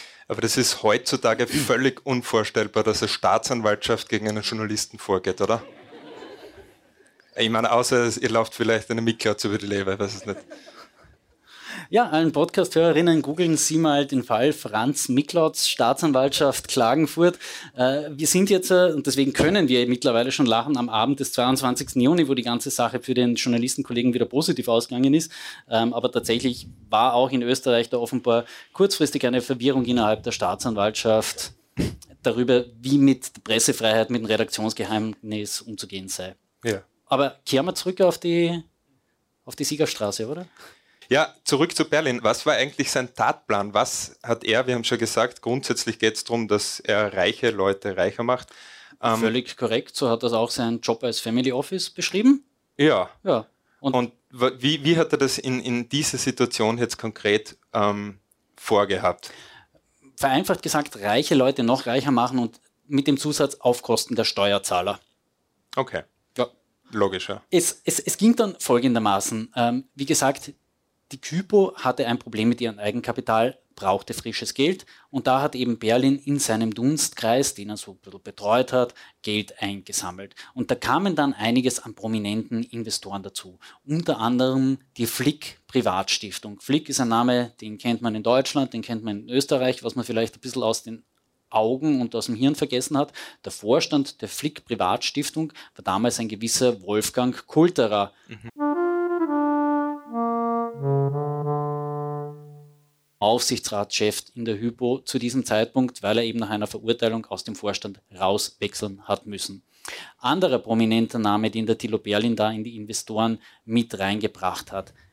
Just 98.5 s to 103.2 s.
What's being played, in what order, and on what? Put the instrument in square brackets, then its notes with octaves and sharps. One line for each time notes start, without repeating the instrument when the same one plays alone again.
[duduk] D4
F4
F4
E4
D4
A#3
C#3
D3
D3